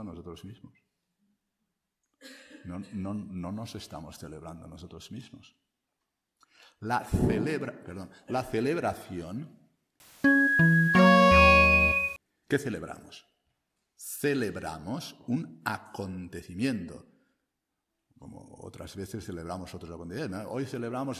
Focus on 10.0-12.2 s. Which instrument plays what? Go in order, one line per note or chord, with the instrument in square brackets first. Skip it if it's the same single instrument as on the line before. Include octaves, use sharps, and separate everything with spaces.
[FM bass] C#4 [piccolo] G#6
[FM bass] E3
[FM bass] F#3 [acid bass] A#3 [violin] C#5
[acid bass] D#2 [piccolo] D#7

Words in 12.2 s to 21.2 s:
¿qué celebramos? Celebramos un acontecimiento. Como otras veces celebramos otros acontecimientos. Hoy celebramos